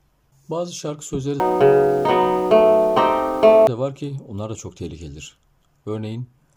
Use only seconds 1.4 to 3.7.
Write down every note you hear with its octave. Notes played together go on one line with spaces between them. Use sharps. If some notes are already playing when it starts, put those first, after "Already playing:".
Already playing: F#3 B3 D#4
C#3
F#3 B3 D#4
A3
C4 D#4 G4
A3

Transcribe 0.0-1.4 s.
Bazı şarkı sözleri